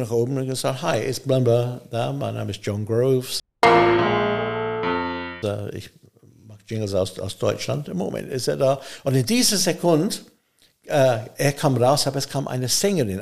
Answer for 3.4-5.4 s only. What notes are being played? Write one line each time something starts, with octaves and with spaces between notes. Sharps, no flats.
A1 E2 A#3 F4 C7
A#1 G#3
A4
F2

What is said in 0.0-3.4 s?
nach oben und gesagt, hi, ist Blumber da, mein Name ist John Groves,